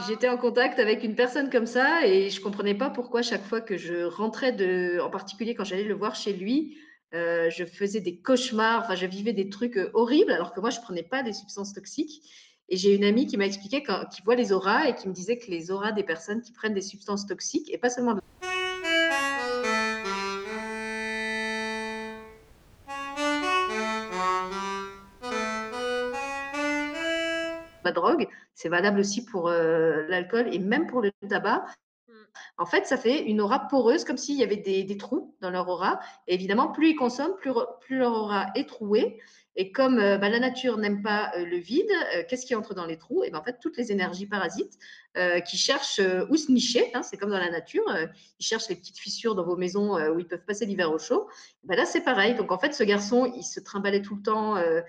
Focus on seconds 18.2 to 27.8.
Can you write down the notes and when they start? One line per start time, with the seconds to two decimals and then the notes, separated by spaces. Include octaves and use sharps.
18.42 F#4
18.83 E4
19.10 C#4
19.37 B3
19.63 A3
20.04 G3
20.44 A3
22.88 C#4
23.16 D4
23.42 F#4
23.69 A3
24.10 F#3
24.50 G3
25.22 B3
25.31 A3
25.72 B3
26.13 C#4
26.53 D4
26.93 E4